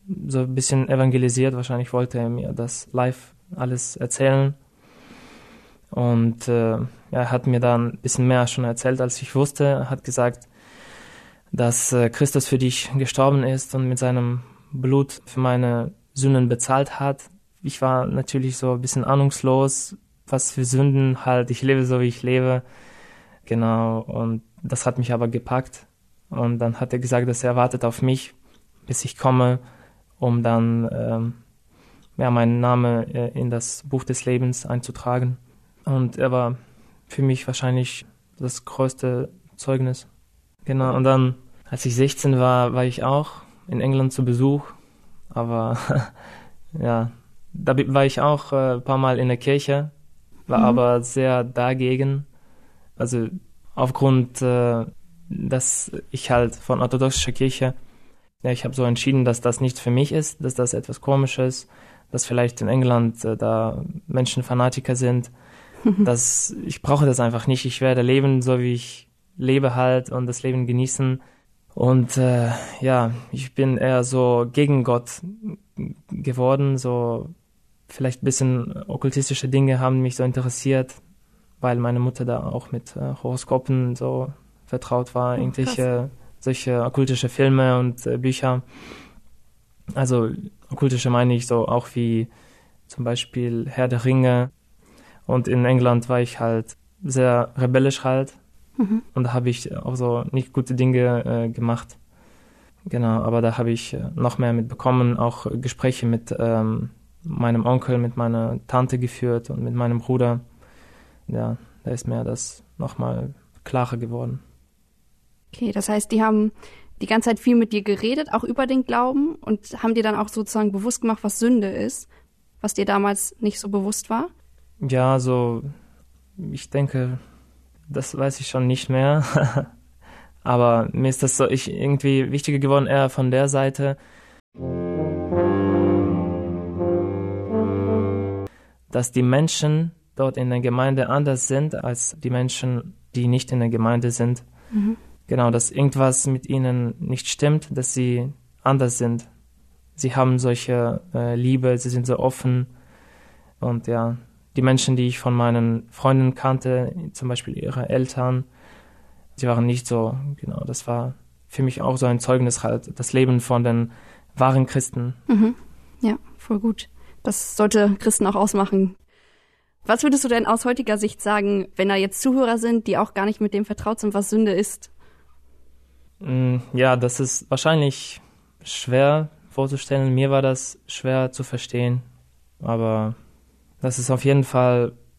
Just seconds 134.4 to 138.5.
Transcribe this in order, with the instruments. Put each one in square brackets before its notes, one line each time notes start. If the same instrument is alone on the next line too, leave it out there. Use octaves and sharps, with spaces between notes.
[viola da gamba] F2 [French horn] C3
[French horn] D#3
[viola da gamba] G2 [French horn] F3
[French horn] F3
[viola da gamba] F2
[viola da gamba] G2 [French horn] F3
[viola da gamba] G2 [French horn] A3
[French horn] A3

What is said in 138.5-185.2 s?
dass die Menschen dort in der Gemeinde anders sind als die Menschen, die nicht in der Gemeinde sind. Mhm. Genau, dass irgendwas mit ihnen nicht stimmt, dass sie anders sind. Sie haben solche äh, Liebe, sie sind so offen. Und ja, die Menschen, die ich von meinen Freunden kannte, zum Beispiel ihre Eltern, sie waren nicht so, genau, das war für mich auch so ein Zeugnis halt, das Leben von den wahren Christen. Mhm. Ja, voll gut. Das sollte Christen auch ausmachen. Was würdest du denn aus heutiger Sicht sagen, wenn da jetzt Zuhörer sind, die auch gar nicht mit dem vertraut sind, was Sünde ist? Mm, ja, das ist wahrscheinlich schwer vorzustellen. Mir war das schwer zu verstehen. Aber das ist auf jeden Fall,